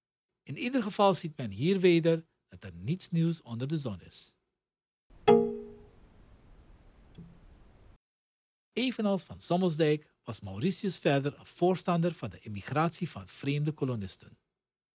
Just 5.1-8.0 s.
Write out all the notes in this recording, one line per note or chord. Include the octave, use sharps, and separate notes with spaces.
A#3 G#4